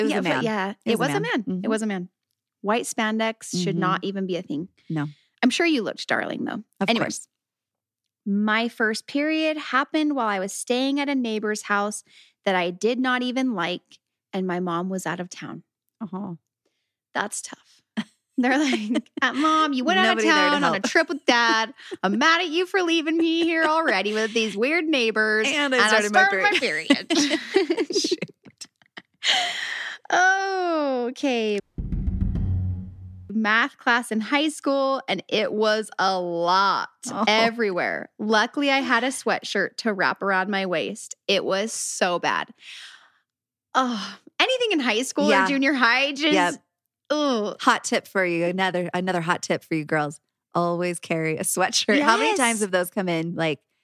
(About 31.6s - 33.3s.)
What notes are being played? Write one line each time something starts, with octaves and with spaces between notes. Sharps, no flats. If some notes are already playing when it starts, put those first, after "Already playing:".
G#2
F2
F#2
G#2
F#2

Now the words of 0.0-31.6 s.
was yeah, a man Yeah, it, was, a man. Mhm. It was a man. White spandex should Mhm. not even be a thing. No. I'm sure you looked darling though. of Anyways. course My first period happened while I was staying at a neighbor's house that I did not even like, and my mom was out of town. uh-huh. That's tough. They're like, "Uh, Mom, you went out of there to town on a trip with dad. I'm mad at you for leaving me here already with these weird neighbors. And I started my my period. oh, okay.